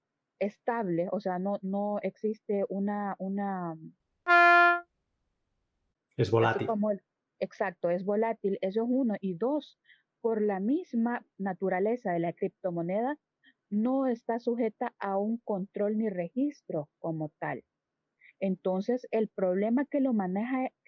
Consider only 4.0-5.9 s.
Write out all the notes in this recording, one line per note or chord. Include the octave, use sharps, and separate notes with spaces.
F4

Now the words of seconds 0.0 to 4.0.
estable, o sea, no, no existe una, una...